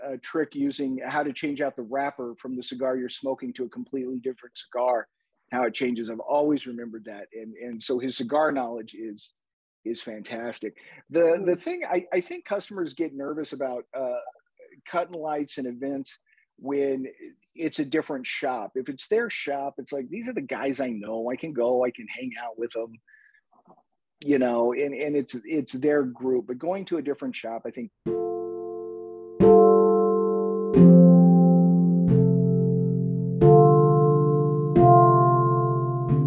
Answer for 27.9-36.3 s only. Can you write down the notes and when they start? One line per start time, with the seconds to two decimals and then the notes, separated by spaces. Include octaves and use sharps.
28.06 A3 F4 A4
29.40 G3 F4 A4
30.74 F3 C4 G4
32.08 C3 A3 C4 A4
33.41 D3 G3 F4 A4
34.76 C3 A3 F4
36.09 D3 A3 C4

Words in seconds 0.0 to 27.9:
a trick using how to change out the wrapper from the cigar you're smoking to a completely different cigar how it changes i've always remembered that and and so his cigar knowledge is is fantastic. The the thing I, I think customers get nervous about uh, cutting lights and events when it's a different shop. If it's their shop, it's like these are the guys I know. I can go, I can hang out with them, you know, and, and it's it's their group. But going to a different shop, I think